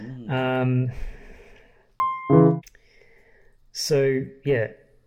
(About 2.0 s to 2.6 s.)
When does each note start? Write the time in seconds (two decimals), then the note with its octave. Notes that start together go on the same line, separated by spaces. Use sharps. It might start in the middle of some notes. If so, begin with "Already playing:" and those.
Already playing: C6
2.30 C#3 E3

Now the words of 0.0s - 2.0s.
Um,